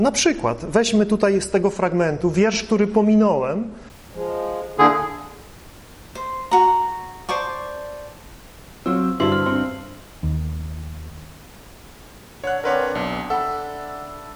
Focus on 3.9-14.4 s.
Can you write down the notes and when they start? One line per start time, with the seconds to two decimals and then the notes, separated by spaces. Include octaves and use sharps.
4.14 F3 G#3
4.79 D3 A#3 D4 E4 G#4
6.15 C5
6.51 F#4 A#5
7.29 C5 D5 A5 C#6
8.86 F#3 C4 F4 E6
9.20 G2 D3 E4 F#4 C5 C6 C7 F#7
9.32 C5 F6
9.46 C4 D4
10.23 D#2
12.44 D3 C#5 F#6
12.64 D3 C4 D4 A#4 B4 C#5
12.95 B1
13.30 A4 E5 F#5 B5